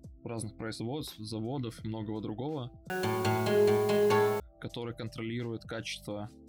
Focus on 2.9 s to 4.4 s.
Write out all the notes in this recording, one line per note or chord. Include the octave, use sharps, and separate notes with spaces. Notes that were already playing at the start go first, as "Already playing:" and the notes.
Already playing: F#3
A2
A2
G#3
A2
G#3
A2 A4 C#5